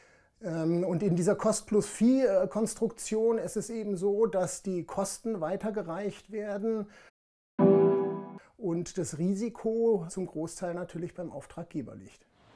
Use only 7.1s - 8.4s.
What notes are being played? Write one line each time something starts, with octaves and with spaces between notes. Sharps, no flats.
C3 E3 G3 B3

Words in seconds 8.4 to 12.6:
und das Risiko zum Großteil natürlich beim Auftraggeber liegt.